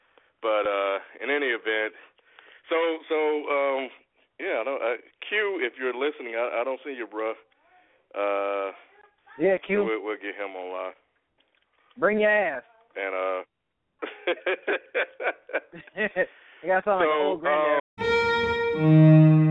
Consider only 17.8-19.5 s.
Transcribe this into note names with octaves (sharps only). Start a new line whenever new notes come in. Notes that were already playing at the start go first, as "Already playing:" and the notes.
A#4
D#3